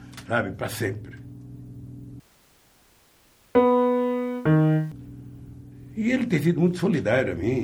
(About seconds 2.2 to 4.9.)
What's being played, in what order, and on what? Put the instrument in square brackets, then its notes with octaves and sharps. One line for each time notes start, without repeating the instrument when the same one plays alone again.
[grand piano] B3
D#3